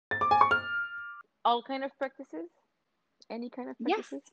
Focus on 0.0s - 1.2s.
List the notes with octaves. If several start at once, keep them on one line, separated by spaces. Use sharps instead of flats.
A6
D6
G#5
C#6
F6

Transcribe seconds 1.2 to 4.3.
all kind of practices? Any kind of yes, practices?